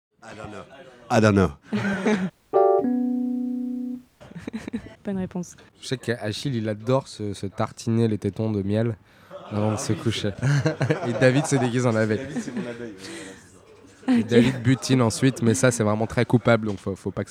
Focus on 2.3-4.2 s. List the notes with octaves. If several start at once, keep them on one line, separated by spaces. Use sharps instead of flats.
F#4 G4 A4 D5 F5 G5
B3 C#4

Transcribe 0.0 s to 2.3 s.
I don't know. I don't know.